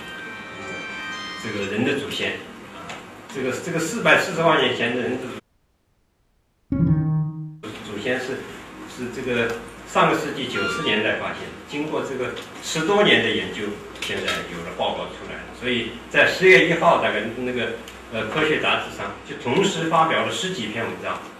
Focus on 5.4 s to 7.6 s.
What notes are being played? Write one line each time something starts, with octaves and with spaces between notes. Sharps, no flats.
C#4
E3
D#3